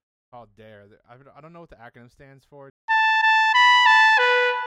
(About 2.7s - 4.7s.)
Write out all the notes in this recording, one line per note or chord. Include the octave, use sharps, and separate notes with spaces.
A5
A5
B5
A5
B4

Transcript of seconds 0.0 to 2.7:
called Dare. I don't- I don't know what the acronym stands for.